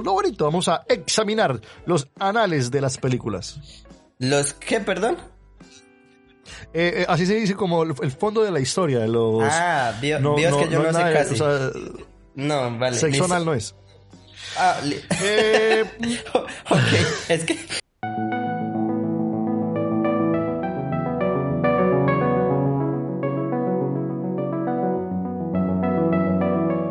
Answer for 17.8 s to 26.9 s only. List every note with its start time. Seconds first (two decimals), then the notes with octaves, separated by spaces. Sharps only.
18.03 A2 F#5
18.17 A2
18.32 B3 F#5
18.47 E3
18.61 A2
18.74 A2
18.89 B3
19.04 E3
19.19 A2
19.33 A2
19.47 B3
19.62 E3
19.76 A2 D5
19.91 A2
20.05 B3 D5
20.20 E3
20.34 E2 E5
20.48 B3
20.62 F#3 G5
20.77 C#3
20.91 E2 E5
21.06 B3
21.21 F#3 D5
21.35 C#3
21.49 E2
21.64 B3 D5
21.78 F#3 C#5
21.93 C#3
22.07 E2 C#5
22.21 B3
22.37 F#3
22.50 C#3
22.65 C#3
22.80 E4
22.94 B3
23.09 F#3
23.23 C#3 C#5
23.37 E4
23.52 B3
23.67 F#3
23.81 C#3
23.95 E4
24.10 B3
24.24 F#3
24.38 C#3 D5
24.53 E4
24.67 B3 F#5
24.83 F#3
24.97 F#2
25.11 F#2
25.25 B3
25.40 E3
25.54 F#2 E5
25.69 F#2
25.83 B3 E5
25.97 E3
26.11 F#2 E5
26.27 F#2
26.41 B3 D5
26.56 E3
26.70 C#5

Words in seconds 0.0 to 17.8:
es lo bonito. Vamos a examinar los anales de las películas. ¿Los qué, perdón? Eh, eh, así se dice como el, fondo de la historia. de Los, ah, Dios, que yo no, sé casi. no, vale. Sexo anal no es. Ah, eh, ok, es que,